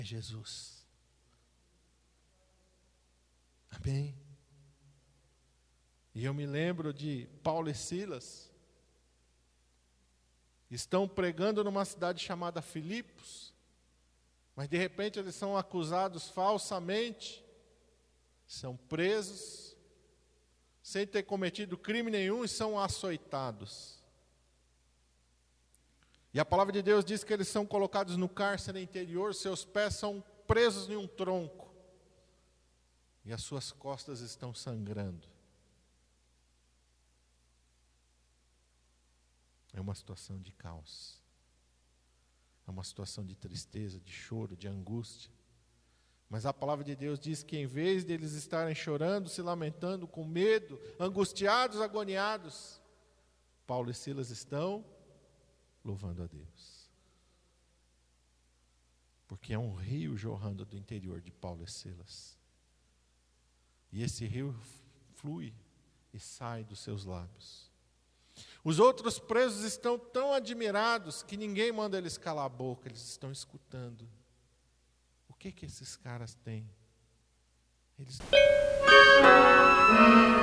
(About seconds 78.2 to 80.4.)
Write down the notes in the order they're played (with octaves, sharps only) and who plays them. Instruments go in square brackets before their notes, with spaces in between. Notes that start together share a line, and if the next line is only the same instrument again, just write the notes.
[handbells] C#5 D5 C#7
[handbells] G#4 D#6 [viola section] C#5 [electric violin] G6
[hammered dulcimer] F#3 B3 [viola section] C#4 [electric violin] E6
[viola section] A3 A#3 D#5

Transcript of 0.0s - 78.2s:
Jesus. Amém? E eu me lembro de Paulo e Silas. Estão pregando numa cidade chamada Filipos. Mas de repente eles são acusados falsamente. São presos. Sem ter cometido crime nenhum e são açoitados. E a palavra de Deus diz que eles são colocados no cárcere interior, seus pés são presos em um tronco, e as suas costas estão sangrando. É uma situação de caos, é uma situação de tristeza, de choro, de angústia. Mas a palavra de Deus diz que em vez de eles estarem chorando, se lamentando, com medo, angustiados, agoniados, Paulo e Silas estão louvando a Deus. Porque é um rio jorrando do interior de Paulo e Silas. E esse rio flui e sai dos seus lábios. Os outros presos estão tão admirados que ninguém manda eles calar a boca, eles estão escutando. O que que esses caras têm? Eles